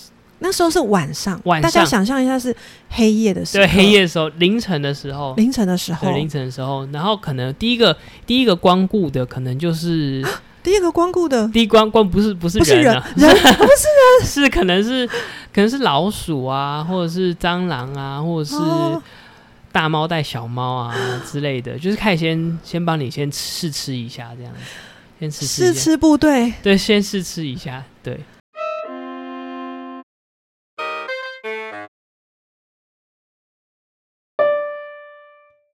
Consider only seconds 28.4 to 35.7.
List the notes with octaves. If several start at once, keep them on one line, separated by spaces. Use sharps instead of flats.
D#5 E5
C4 F4
A2 G4 A#4 D#5
C5
C5
A3
G#2
D5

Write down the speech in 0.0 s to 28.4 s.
那时候是晚上，大家想象一下是黑夜的时候，对，黑夜的时候，凌晨的时候，凌晨的时候，对，凌晨的时候，然后可能第一个第一个光顾的可能就是第一个光顾的，第一光光不是不是不是人，人不是人， 是可能是可能是老鼠啊，或者是蟑螂啊，或者是大猫带小猫啊之类的，就是可以先先帮你先试吃一下这样子，先试试吃部队，对，先试吃一下，对，